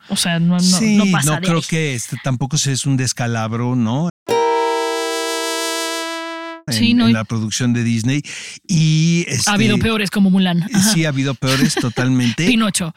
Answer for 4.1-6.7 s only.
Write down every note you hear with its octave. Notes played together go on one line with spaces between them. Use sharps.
E4 G4 A#4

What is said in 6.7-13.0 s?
En, Sí, no, en y- la producción de Disney. Y este, Ha habido peores como Mulan. Ajá. Sí, ha habido peores totalmente. Pinocho.